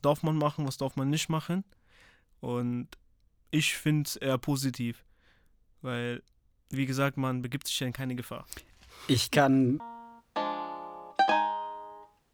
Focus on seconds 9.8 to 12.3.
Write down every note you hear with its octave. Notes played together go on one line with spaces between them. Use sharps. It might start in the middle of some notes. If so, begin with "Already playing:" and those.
Already playing: A#3
F3 G#3 D4
G5
G#3 D#4 G#5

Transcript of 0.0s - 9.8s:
darf man machen, was darf man nicht machen. Und ich finde es eher positiv, weil, wie gesagt, man begibt sich ja in keine Gefahr. Ich kann